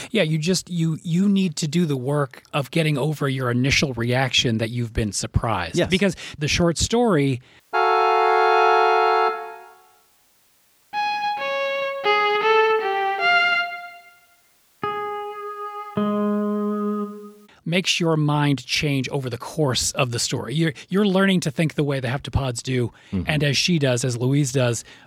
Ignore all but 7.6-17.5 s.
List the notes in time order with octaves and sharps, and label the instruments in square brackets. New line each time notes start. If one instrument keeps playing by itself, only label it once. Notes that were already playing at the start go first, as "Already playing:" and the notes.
[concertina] F#4 A4 F5 G#5 A#5 F6
[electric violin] G#5
C#5
G#4
A4
G4
F5
[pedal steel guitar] G#4
G#3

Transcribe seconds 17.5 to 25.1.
makes your mind change over the course of the story. You're you're learning to think the way the heptapods do, mm-hmm. and as she does, as Louise does,